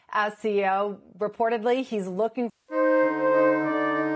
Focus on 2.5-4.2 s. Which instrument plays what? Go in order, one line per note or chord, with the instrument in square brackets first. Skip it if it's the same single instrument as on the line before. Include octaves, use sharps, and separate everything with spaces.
[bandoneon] D#4 [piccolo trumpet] C5
[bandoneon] D3
[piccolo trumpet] C5
[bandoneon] D#4
[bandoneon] D3 [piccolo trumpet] D5
[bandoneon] D#4